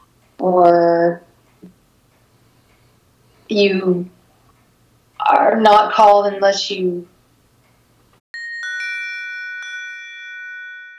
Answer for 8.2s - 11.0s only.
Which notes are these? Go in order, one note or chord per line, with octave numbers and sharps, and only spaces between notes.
A#6
F#6
D7
F#6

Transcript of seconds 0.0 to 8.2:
or you are not called unless you